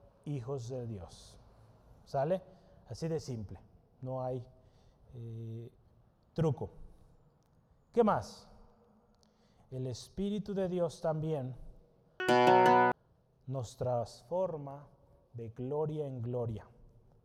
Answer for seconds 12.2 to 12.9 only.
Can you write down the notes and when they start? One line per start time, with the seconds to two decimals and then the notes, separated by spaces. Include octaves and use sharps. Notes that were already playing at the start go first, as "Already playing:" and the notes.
Already playing: F#4
12.28 B2
12.47 F#3
12.66 B3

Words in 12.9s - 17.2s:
nos transforma de gloria en gloria